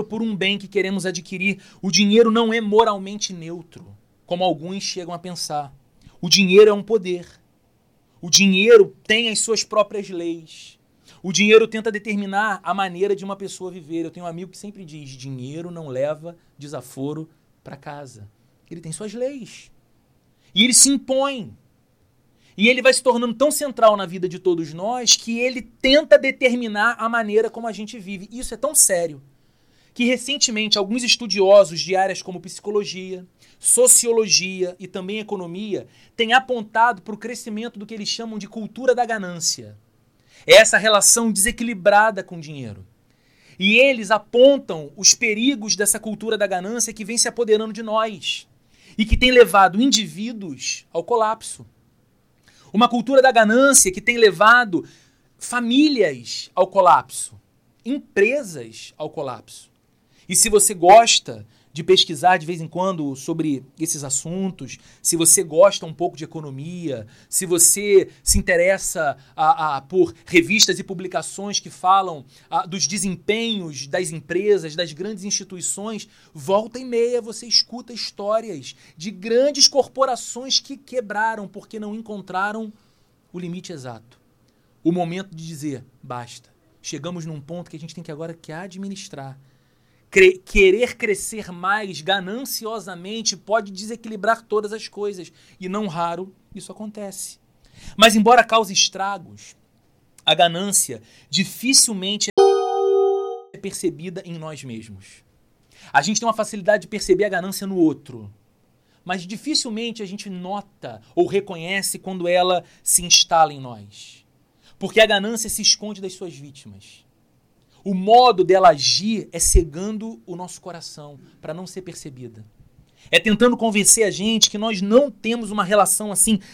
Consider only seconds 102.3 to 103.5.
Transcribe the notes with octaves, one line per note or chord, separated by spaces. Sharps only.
G4 A#4 F#5 G5 D#6